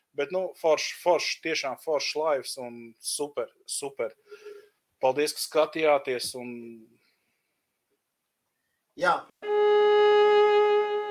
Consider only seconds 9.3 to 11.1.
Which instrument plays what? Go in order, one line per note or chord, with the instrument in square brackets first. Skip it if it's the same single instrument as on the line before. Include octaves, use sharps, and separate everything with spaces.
[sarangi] G#4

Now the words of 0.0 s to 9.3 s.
Bet, nu, forši, forši, tiešām forši laivs un super, super. Paldies, ka skatījāties un Jā,